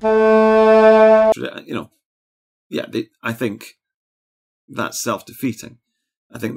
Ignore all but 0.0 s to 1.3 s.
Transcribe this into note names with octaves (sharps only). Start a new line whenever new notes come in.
A3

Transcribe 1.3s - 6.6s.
traditions? You know, yeah, they, I think that's self-defeating. I think